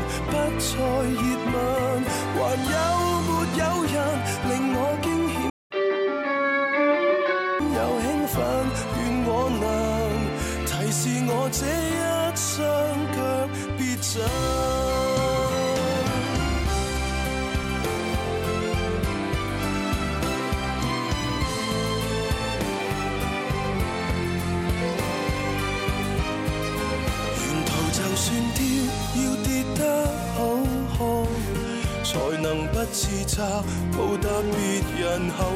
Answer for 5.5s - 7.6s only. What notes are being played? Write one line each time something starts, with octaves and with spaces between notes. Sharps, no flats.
G4 D5
G4
C#4
C#4 C#5
D4 D5
F4
F#4
F4
F#4 C#5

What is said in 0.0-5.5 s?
不再热吻，还有没有人令我惊险